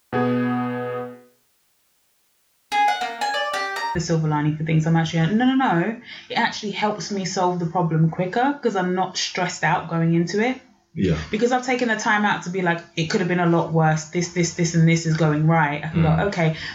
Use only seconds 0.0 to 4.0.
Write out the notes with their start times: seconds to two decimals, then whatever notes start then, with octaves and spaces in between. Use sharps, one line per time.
0.13 B2 B3 G#4
2.72 G#4
2.88 F#5
3.01 A#3
3.21 G#5
3.34 D5
3.54 G4
3.76 A#5